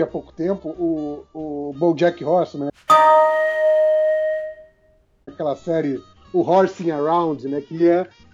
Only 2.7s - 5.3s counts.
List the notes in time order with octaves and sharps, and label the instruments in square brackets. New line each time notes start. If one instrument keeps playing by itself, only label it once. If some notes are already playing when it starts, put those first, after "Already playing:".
[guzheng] D#4 G4 D5 [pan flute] D#5 [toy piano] D#6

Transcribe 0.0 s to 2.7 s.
há pouco tempo o, o BoJack Horseman,